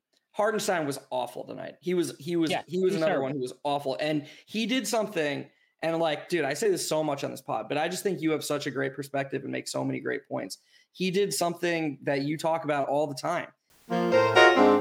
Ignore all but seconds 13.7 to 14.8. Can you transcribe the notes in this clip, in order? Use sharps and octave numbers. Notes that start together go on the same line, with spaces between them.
F3 A#3
A2 A#4 C5
F4 F#4 G#4 A#4 C#5 D#5
G#2 C4 D4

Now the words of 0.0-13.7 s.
Hartenstein was awful tonight. He was he was Yeah, he was another terrible. one who was awful, and he did something. And like, dude, I say this so much on this pod, but I just think you have such a great perspective and make so many great points. He did something that you talk about all the time.